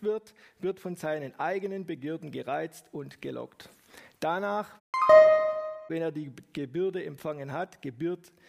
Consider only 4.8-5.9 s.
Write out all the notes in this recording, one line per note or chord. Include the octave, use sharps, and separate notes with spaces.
C6
D#6
D#5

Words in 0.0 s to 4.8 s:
wird, wird von seinen eigenen Begierden gereizt und gelockt. Danach,